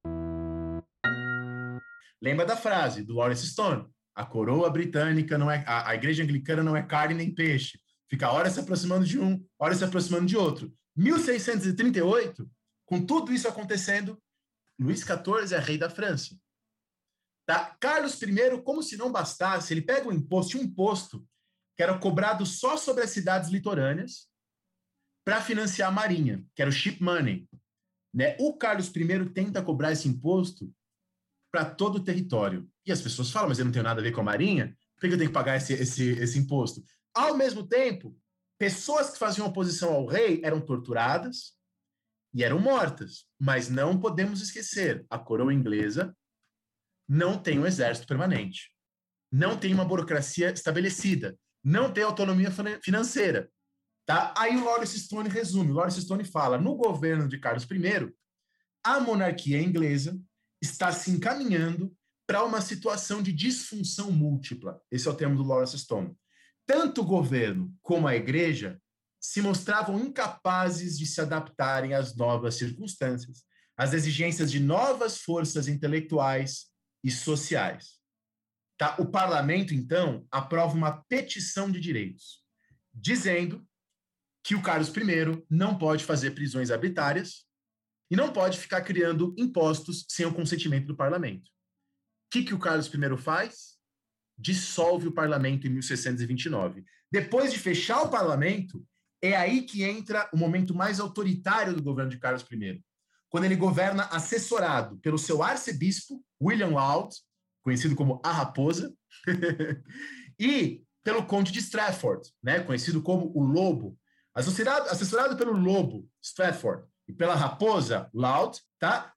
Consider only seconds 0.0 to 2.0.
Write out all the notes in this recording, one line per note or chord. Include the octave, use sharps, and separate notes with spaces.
E2 E4
B2 F6 A#6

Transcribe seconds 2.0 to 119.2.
Lembra da frase do Lawrence Stone? A coroa britânica não é. A, a igreja anglicana não é carne nem peixe. Fica hora se aproximando de um, hora se aproximando de outro. 1638, com tudo isso acontecendo, Luís XIV é rei da França. Tá? Carlos I, como se não bastasse, ele pega um imposto, um imposto que era cobrado só sobre as cidades litorâneas para financiar a marinha, que era o ship money. Né? O Carlos I tenta cobrar esse imposto para todo o território. E as pessoas falam, mas eu não tenho nada a ver com a Marinha, por que eu tenho que pagar esse, esse, esse imposto? Ao mesmo tempo, pessoas que faziam oposição ao rei eram torturadas e eram mortas. Mas não podemos esquecer, a coroa inglesa não tem um exército permanente, não tem uma burocracia estabelecida, não tem autonomia financeira. Tá? Aí o Lawrence Stone resume. O Lawrence Stone fala: no governo de Carlos I, a monarquia inglesa está se encaminhando para uma situação de disfunção múltipla. Esse é o termo do Lawrence Stone. Tanto o governo como a igreja se mostravam incapazes de se adaptarem às novas circunstâncias, às exigências de novas forças intelectuais e sociais. Tá? O parlamento, então, aprova uma petição de direitos, dizendo que o Carlos I não pode fazer prisões arbitrárias e não pode ficar criando impostos sem o consentimento do parlamento. O que, que o Carlos I faz? Dissolve o parlamento em 1629. Depois de fechar o parlamento, é aí que entra o momento mais autoritário do governo de Carlos I. quando ele governa assessorado pelo seu arcebispo, William Laud, conhecido como a Raposa, e pelo Conde de Stratford, né, conhecido como o Lobo. Assessorado, assessorado pelo Lobo, Stratford, e pela Raposa, Laud, tá?